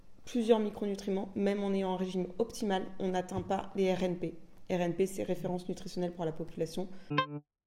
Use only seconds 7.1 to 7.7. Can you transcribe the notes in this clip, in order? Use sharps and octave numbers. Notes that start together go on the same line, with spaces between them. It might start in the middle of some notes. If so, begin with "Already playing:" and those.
Already playing: D3
C5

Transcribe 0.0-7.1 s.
plusieurs micronutriments, même en ayant un régime optimal, on n'atteint pas les RNP. RNP, c'est référence nutritionnelle pour la population.